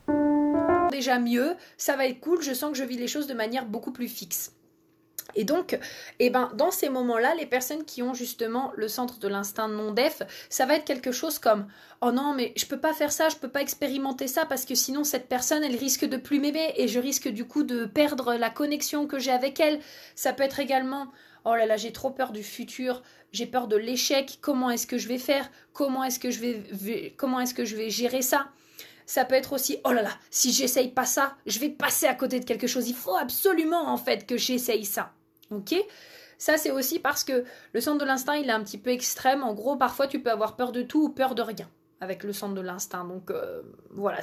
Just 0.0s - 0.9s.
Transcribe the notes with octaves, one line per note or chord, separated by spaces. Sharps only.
D4
E4
F4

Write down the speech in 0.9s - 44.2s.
déjà mieux, ça va être cool, je sens que je vis les choses de manière beaucoup plus fixe. Et donc, eh ben, dans ces moments-là, les personnes qui ont justement le centre de l'instinct non def, ça va être quelque chose comme Oh non, mais je peux pas faire ça, je peux pas expérimenter ça parce que sinon cette personne, elle risque de plus m'aimer et je risque du coup de perdre la connexion que j'ai avec elle. Ça peut être également Oh là là, j'ai trop peur du futur, j'ai peur de l'échec, comment est-ce que je vais faire Comment est-ce que je vais comment est-ce que je vais gérer ça? Ça peut être aussi oh là là, si j'essaye pas ça, je vais passer à côté de quelque chose. Il faut absolument en fait que j'essaye ça. Ok? Ça c'est aussi parce que le centre de l'instinct il est un petit peu extrême. En gros, parfois tu peux avoir peur de tout ou peur de rien avec le centre de l'instinct. Donc euh, voilà,